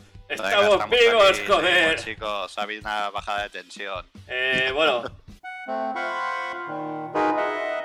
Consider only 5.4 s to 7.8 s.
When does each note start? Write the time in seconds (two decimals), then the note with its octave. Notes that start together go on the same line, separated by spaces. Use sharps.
5.44 F#5
5.67 A3 C4
5.95 F4 C5 F5 F#5 B5 C#6
6.67 A#2 D#3
7.14 D#4 F4 F#4 G#4 A#4 B4
7.37 D#5 E5 F#5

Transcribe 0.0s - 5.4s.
Venga, ¡Estamos, vivos, aquí, joder! seguimos, chicos, ha habido una bajada de tensión. Eh, bueno,